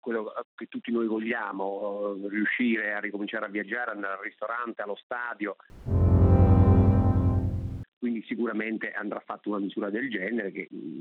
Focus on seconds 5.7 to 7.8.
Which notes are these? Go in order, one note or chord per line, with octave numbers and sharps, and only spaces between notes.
F1 A#1 G2 C4